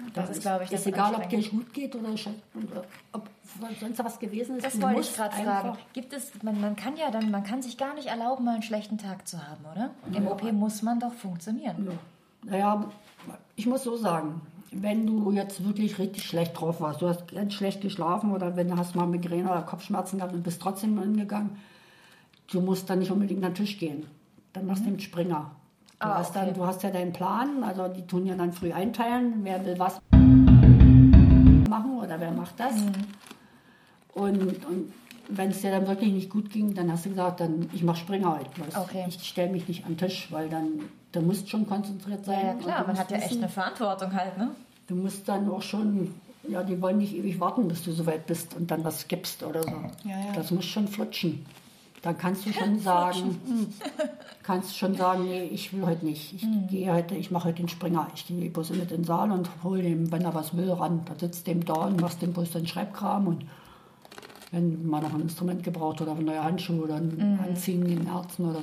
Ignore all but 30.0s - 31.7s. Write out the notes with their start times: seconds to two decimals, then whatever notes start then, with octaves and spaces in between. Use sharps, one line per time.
30.13 C3
30.47 B2
30.63 B2
30.80 C3
31.13 C#3
31.30 C3
31.46 D3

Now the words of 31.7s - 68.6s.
machen oder wer macht das. Und, und wenn es dir dann wirklich nicht gut ging, dann hast du gesagt, dann ich mache Springer heute. bloß. Okay. Ich stelle mich nicht an den Tisch, weil dann du musst schon konzentriert sein. Ja, klar, man hat ja echt wissen, eine Verantwortung halt, ne? Du musst dann auch schon, ja, die wollen nicht ewig warten, bis du so weit bist und dann was gibst oder so. Ja, ja. Das muss schon flutschen. Dann kannst du schon sagen, kannst schon sagen, nee, ich will heute nicht. Ich gehe heute, ich mache heute den Springer. Ich gehe bloß mit in den Saal und hole dem, wenn er was will, ran. Da sitzt dem da und machst dem bloß den Schreibkram und wenn man noch ein Instrument gebraucht oder neue Handschuhe oder ein Anziehen den Ärzten oder